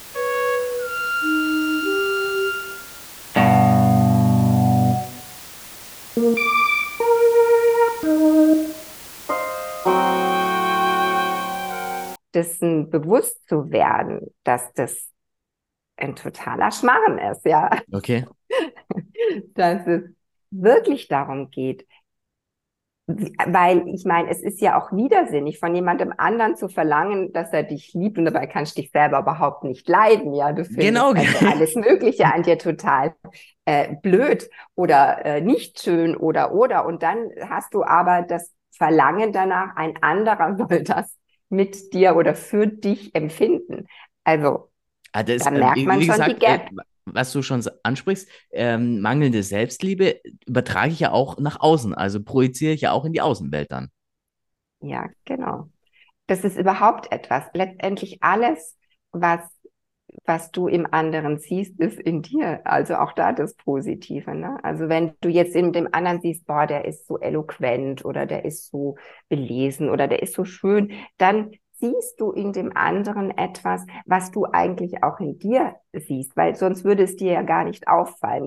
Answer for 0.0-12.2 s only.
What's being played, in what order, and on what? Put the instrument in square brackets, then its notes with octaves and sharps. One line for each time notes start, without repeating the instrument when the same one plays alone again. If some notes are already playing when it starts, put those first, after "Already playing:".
[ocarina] B4 [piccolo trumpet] C#5
[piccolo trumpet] F6
[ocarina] D#4
G4
[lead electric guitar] G2 B2
[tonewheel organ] A#3
D6
A#4
D#4
[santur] C5 D#5 F5
[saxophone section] A2 F#4 [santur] F#3 C4 [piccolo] G5
[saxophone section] A#4 F#5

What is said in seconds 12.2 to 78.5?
dessen bewusst zu werden, dass das ein totaler Schmarrn ist, ja. Okay. dass es wirklich darum geht, weil ich meine, es ist ja auch widersinnig, von jemandem anderen zu verlangen, dass er dich liebt und dabei kannst du dich selber überhaupt nicht leiden. Ja, du findest genau. also alles Mögliche an dir total äh, blöd oder äh, nicht schön oder oder und dann hast du aber das Verlangen danach, ein anderer soll das mit dir oder für dich empfinden. Also ah, das, da merkt man schon gesagt, die Gap. Äh, was du schon ansprichst, ähm, mangelnde Selbstliebe übertrage ich ja auch nach außen, also projiziere ich ja auch in die Außenwelt dann. Ja, genau. Das ist überhaupt etwas. Letztendlich alles, was, was du im anderen siehst, ist in dir. Also auch da das Positive. Ne? Also wenn du jetzt in dem anderen siehst, boah, der ist so eloquent oder der ist so belesen oder der ist so schön, dann siehst du in dem anderen etwas, was du eigentlich auch in dir siehst, weil sonst würde es dir ja gar nicht auffallen.